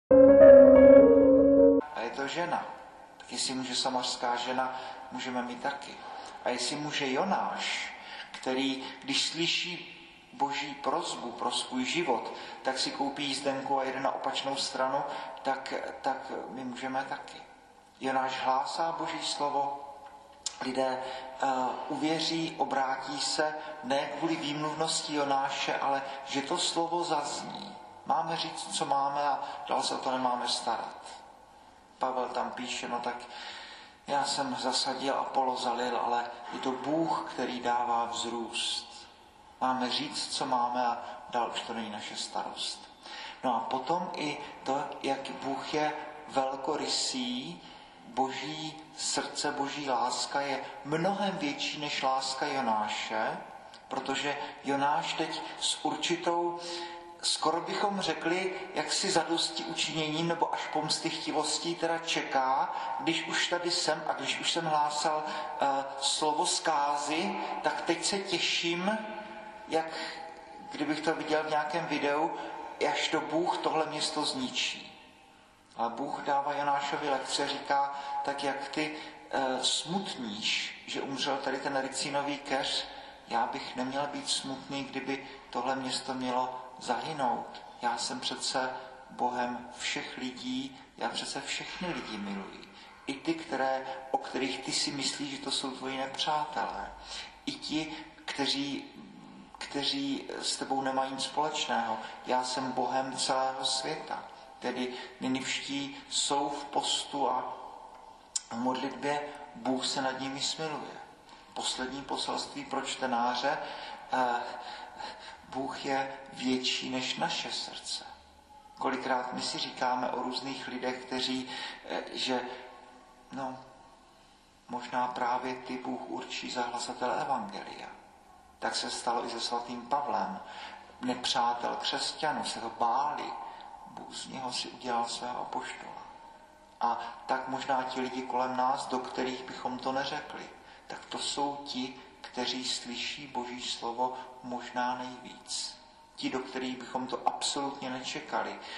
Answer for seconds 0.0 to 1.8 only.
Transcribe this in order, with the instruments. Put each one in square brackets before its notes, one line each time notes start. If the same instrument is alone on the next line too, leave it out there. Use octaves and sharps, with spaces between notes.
[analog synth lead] C#4 [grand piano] C5
[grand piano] C#5
[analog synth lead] C#4 [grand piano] D#5
[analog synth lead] C4 [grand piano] C#5
[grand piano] C5
C#5
[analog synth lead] C#4 [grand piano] C5
[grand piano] A4
A#4
C5
C#5
A#4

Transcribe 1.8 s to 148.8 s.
a je to žena. Tak jestli může samařská žena, můžeme mít taky. A jestli může Jonáš, který, když slyší boží prozbu pro svůj život, tak si koupí jízdenku a jede na opačnou stranu, tak, tak my můžeme taky. Jonáš hlásá boží slovo, lidé uh, uvěří, obrátí se ne kvůli výmluvnosti Jonáše, ale že to slovo zazní. Máme říct, co máme a dál se o to nemáme starat. Pavel tam píše, no tak já jsem zasadil a polozalil, ale je to Bůh, který dává vzrůst. Máme říct, co máme a dál už to není naše starost. No a potom i to, jak Bůh je velkorysý, boží srdce, boží láska je mnohem větší než láska Jonáše, protože Jonáš teď s určitou, skoro bychom řekli, jak si zadosti učiněním nebo až pomsty chtivostí teda čeká, když už tady jsem a když už jsem hlásal uh, slovo zkázy, tak teď se těším, jak kdybych to viděl v nějakém videu, až to Bůh tohle město zničí. A Bůh dává Janášovi lekce, říká, tak jak ty e, smutníš, že umřel tady ten ricínový keř, já bych neměl být smutný, kdyby tohle město mělo zahynout. Já jsem přece Bohem všech lidí, já přece všechny lidi miluji. I ty, které, o kterých ty si myslíš, že to jsou tvoji nepřátelé. I ti, kteří, kteří s tebou nemají nic společného. Já jsem Bohem celého světa. Tedy Ninivští jsou v postu a v modlitbě Bůh se nad nimi smiluje. Poslední poselství pro čtenáře, eh, Bůh je větší než naše srdce. Kolikrát my si říkáme o různých lidech, kteří, eh, že no, možná právě ty Bůh určí za hlasatele Evangelia. Tak se stalo i se svatým Pavlem. Nepřátel křesťanů se to báli, Bůh z něho si udělal svého apoštola. A tak možná ti lidi kolem nás, do kterých bychom to neřekli, tak to jsou ti, kteří slyší Boží slovo možná nejvíc. Ti, do kterých bychom to absolutně nečekali.